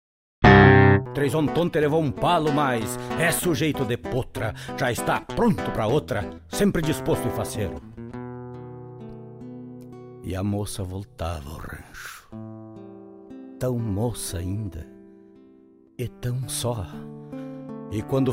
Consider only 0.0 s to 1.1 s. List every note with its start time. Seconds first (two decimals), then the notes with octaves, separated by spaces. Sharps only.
0.44 C2 G2
0.63 C3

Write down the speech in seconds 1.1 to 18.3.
Trisontonte levou um palo, mas é sujeito de potra, já está pronto para outra, sempre disposto e faceiro. E a moça voltava ao rancho, tão moça ainda, e tão só. E quando